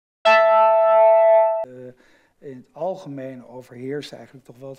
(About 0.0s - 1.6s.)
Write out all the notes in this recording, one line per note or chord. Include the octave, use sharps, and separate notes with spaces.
E5 A5